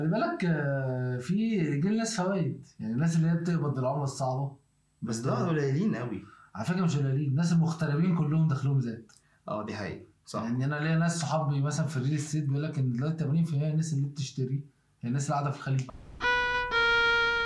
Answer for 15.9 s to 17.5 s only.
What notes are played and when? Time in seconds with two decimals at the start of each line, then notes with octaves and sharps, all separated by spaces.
16.22 B4
16.72 A#4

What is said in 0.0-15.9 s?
خلي بالك آه، في يجي الناس فوائد. يعني الناس اللي هي بتقبض العملة الصعبة. بس ده قليلين قوي على فكرة مش قليلين الناس المغتربين كلهم دخلهم زاد. آه دي حقيقة. صح. يعني أنا ليا ناس صحابي مثلا في ال real estate بيقول لك إن دلوقتي 80% من الناس اللي بتشتري هي الناس اللي قاعدة في الخليج.